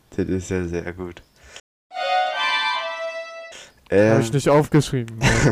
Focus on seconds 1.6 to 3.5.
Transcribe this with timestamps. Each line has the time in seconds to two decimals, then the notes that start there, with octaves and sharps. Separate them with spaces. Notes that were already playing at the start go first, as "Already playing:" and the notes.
1.95 C#5 D#5 F5 F#5
2.36 A5 B5 C6 D6 G6
2.77 E5